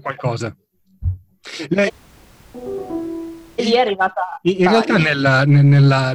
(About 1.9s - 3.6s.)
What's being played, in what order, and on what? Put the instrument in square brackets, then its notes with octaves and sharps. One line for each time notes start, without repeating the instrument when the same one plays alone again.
[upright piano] B3
G4
F#4
E4